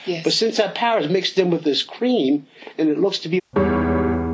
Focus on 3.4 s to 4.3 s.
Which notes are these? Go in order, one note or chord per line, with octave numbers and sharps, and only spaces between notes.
E2 G#2 G3 C#5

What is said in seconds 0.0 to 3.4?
Yes. But since that power is mixed in with this cream and it looks to be